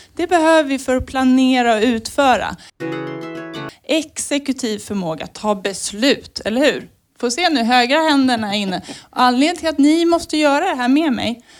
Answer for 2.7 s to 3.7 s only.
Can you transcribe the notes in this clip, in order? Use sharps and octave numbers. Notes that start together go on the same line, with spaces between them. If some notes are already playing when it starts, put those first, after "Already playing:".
C#3 E3 F#4
G#4 A4 F#5
C6
E5 C6
B4 C#5
C#3 A3 F#5 D6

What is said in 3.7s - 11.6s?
Exekutiv förmåga, ta beslut, eller hur? Får se nu, högra händerna är inne. Anledningen till att ni måste göra det här med mig,